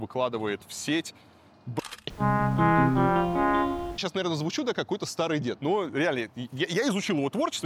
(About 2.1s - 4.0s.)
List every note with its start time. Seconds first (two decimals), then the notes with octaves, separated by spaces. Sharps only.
2.20 C2 G#3
2.39 C2
2.58 E3 G#3
2.78 C3
2.96 F3 G3
3.16 F4
3.35 G#3 C#4
3.54 F4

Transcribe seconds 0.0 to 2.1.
выкладывает в сеть, я